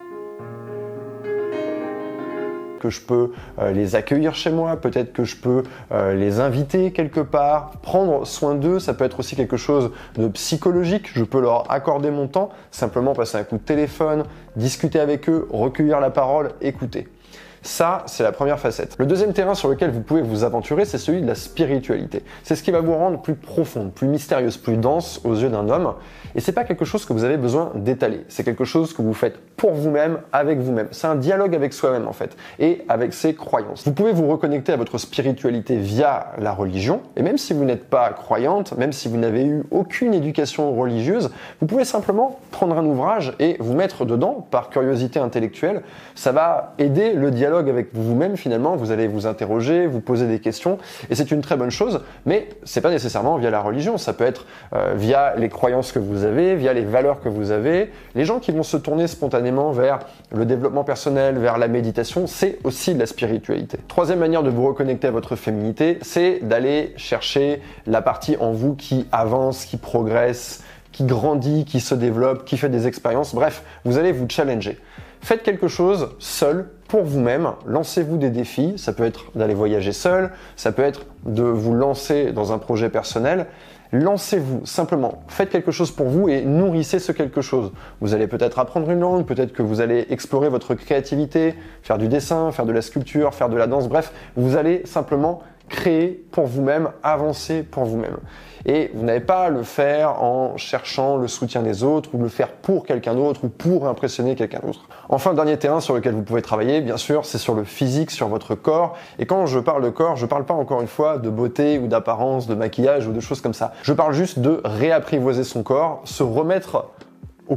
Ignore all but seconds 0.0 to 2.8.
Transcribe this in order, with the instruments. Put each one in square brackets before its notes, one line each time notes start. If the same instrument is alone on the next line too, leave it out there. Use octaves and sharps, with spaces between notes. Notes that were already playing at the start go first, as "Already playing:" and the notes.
Already playing: [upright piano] F4
G#3
A#2
G#3
C3
G#3 G#4
F4
C3 D#4
A#3
G#3 C4
D#4
C3
F4
G#4
G#3 F4